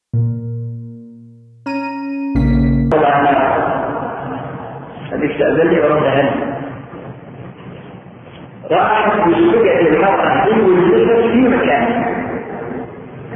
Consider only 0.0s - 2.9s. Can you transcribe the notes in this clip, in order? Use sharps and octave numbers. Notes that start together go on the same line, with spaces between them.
A#2
C#4 A#5 D#7
A#1 C#3 A#3 C#4 B6